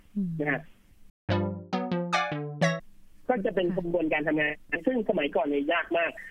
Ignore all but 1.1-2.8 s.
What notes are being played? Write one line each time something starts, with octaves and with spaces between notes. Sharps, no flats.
G2 F3 G3
F#3 B3
F3
D5 F5 F#5 G#5 D6
D3
E3 C#5 E5 A#6